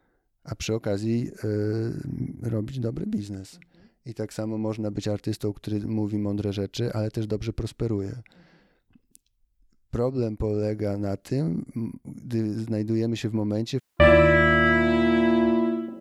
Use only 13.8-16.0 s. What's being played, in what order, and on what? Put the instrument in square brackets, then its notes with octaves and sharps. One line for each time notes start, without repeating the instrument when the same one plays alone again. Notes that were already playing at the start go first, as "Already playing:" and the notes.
[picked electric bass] D#2 [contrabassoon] A#2 [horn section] E4 [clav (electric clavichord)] D5